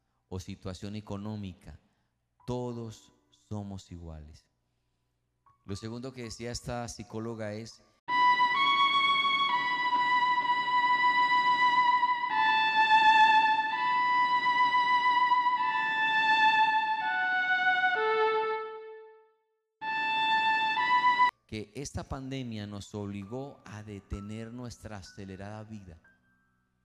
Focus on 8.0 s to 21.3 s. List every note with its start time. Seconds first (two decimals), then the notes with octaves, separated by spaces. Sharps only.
8.10 B5
8.57 C#6
9.52 B5
9.98 B5
10.45 B5
12.33 A5
13.74 B5
15.62 A5
17.04 F#5
17.98 A4
19.85 A5
20.80 B5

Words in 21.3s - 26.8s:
que esta pandemia nos obligó a detener nuestra acelerada vida